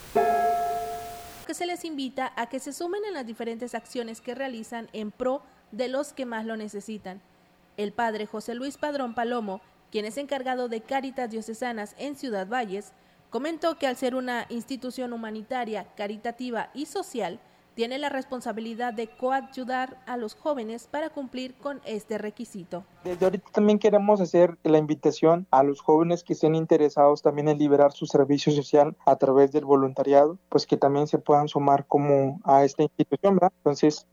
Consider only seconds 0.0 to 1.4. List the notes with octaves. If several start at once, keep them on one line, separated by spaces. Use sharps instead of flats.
A4 F5 G#5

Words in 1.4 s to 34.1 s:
que se les invita a que se sumen en las diferentes acciones que realizan en pro de los que más lo necesitan. El padre José Luis Padrón Palomo, quien es encargado de Cáritas Diocesanas en Ciudad Valles, comentó que al ser una institución humanitaria, caritativa y social, tiene la responsabilidad de coayudar a los jóvenes para cumplir con este requisito. Desde ahorita también queremos hacer la invitación a los jóvenes que estén interesados también en liberar su servicio social a través del voluntariado, pues que también se puedan sumar como a esta institución, ¿verdad? Entonces,